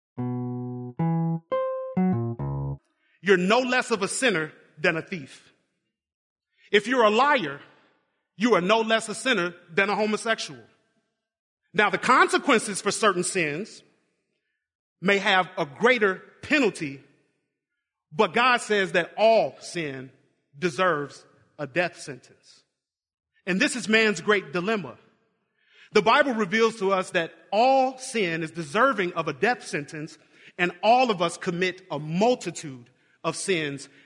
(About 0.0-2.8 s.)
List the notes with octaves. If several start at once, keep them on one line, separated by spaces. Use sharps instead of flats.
B2
E3
C5
F#3
A#2
C#2